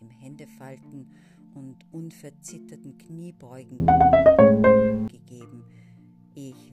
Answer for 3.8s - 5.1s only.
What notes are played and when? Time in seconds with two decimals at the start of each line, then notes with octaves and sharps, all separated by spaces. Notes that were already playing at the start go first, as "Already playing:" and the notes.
Already playing: E2 C3 E3 G#3
3.88 F#5
4.01 F#5
4.13 E5
4.26 D#5
4.38 A2 G#3 C#5
4.64 C5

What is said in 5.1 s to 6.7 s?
gegeben, ich